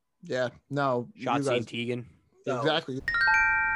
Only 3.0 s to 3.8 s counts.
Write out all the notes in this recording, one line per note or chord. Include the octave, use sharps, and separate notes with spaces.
A#6
F6
G6
A5
D7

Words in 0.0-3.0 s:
yeah, no, you Shotzi guys- and Tegan. So- Exactly.